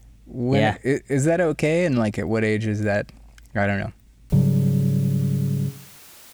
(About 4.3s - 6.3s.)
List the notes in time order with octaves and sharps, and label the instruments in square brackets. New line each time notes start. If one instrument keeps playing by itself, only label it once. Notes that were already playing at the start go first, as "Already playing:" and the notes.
[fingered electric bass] G#2 C#3 F#3 G3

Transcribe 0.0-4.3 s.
when, Yeah. i- is that okay? And like, at what age is that? I don't know.